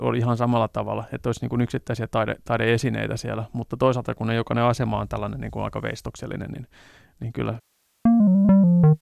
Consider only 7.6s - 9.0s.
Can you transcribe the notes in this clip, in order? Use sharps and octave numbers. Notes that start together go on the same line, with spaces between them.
A#3
G#3
F#3
G3
G#3
G3
F3
D#3